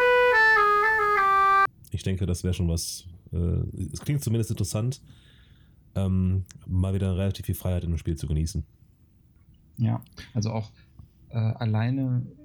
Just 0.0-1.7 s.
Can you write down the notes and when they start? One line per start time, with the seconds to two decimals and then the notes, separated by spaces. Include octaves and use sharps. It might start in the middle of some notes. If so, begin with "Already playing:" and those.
Already playing: B4
0.32 A4
0.57 G#4
0.83 A4
0.99 G#4
1.17 G4